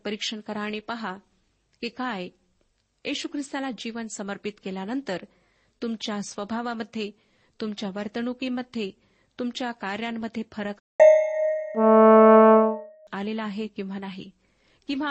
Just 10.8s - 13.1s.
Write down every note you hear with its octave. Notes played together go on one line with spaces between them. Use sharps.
D5 D#5 A#6
A3